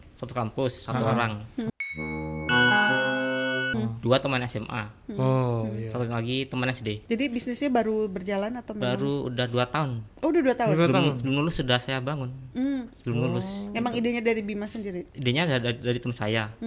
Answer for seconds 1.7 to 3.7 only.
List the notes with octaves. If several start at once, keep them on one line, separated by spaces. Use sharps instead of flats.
C#7
D#2
B2 F#6 E7 F#7
G#3
C3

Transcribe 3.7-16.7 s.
dua teman SMA Oh, iya. satu lagi teman SD Jadi bisnisnya baru berjalan atau memang? baru udah dua tahun Oh, udah dua tahun. Dua belum, tahun. sebelum lulus sudah saya bangun Hmm. belum lulus Emang idenya dari Bima sendiri. idenya dari, dari teman saya.